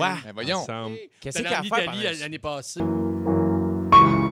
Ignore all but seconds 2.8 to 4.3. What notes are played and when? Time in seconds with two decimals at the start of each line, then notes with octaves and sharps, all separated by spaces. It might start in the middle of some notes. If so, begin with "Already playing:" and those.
Already playing: F#2 E3 A#3
3.26 F#2 E3 A#3
3.92 C#2 C#3 E3 C#6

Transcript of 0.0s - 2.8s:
Ouais. Ben voyons. ensemble. Qu'est-ce qu'il y a faire Italie l'année passée?